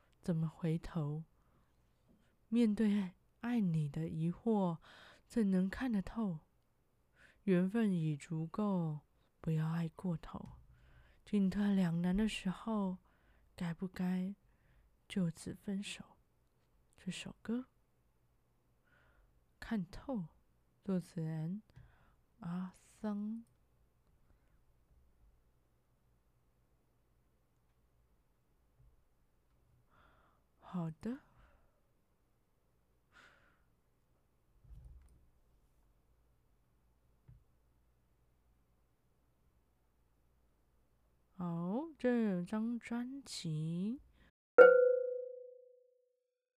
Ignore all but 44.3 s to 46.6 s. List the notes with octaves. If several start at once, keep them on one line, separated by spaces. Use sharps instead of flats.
B4 C5